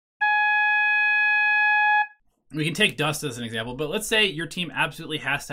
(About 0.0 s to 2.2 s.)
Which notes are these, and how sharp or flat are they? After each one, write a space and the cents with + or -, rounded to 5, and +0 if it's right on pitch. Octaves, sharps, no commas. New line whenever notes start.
G#5 +20